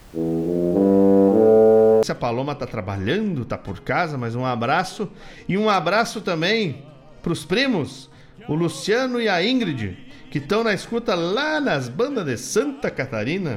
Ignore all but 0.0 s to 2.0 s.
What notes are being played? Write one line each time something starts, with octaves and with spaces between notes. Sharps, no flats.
E2
F2
G2
A2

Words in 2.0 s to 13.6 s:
se a Paloma tá trabalhando, tá por casa, mas um abraço. E um abraço também pros primos, o Luciano e a Ingrid, que estão na escuta lá nas bandas de Santa Catarina,